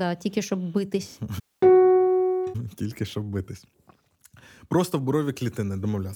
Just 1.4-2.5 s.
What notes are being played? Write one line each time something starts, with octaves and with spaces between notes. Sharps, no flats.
F#4